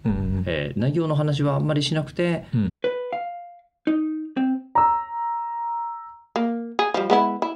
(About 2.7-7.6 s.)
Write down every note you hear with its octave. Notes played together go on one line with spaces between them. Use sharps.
B4
F5
D#4
C4
A#5 E6
A#3
G#4
F3 G3
G#3 B3 E4
E4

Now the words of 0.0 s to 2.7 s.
うんうんえー内容の話はあんまりしなくて、うん。